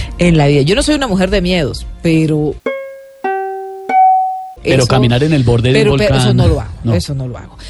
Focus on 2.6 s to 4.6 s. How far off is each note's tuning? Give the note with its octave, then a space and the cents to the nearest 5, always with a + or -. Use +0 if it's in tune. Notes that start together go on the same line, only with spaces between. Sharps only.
C#5 -40
G4 -30
F#5 +30